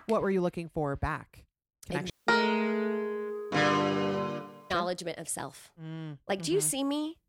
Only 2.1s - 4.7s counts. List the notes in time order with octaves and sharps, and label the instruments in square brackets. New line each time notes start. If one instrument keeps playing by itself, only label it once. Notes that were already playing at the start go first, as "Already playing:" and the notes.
[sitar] G#3 [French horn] A3 [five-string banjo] A#4
[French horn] G2 [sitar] A#2 D3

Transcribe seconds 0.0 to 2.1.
Mm-hmm. What were you looking for back? Connection?